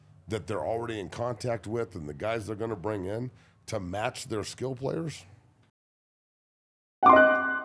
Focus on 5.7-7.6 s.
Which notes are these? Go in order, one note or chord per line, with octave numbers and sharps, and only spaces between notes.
D#5 F#5 C6 D6 F#6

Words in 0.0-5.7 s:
that they're already in contact with, and the guys they're going to bring in to match their skill players.